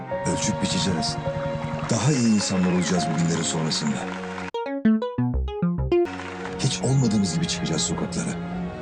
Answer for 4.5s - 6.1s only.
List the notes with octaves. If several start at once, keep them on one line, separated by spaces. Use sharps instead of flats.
A#4
C#4
A3
B4
B2
C2
G#4
F3
C2
F4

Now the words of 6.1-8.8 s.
Hiç olmadığımız gibi çıkacağız sokaklara.